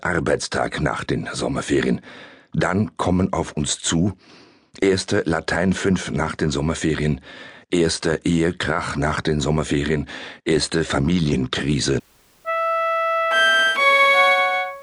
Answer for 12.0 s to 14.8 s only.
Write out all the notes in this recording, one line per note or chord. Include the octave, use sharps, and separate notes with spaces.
E5
G6
C#5 C#6
F#5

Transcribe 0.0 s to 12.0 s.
Arbeitstag nach den Sommerferien. Dann kommen auf uns zu erste Latein 5 nach den Sommerferien, erster Ehekrach nach den Sommerferien, erste Familienkrise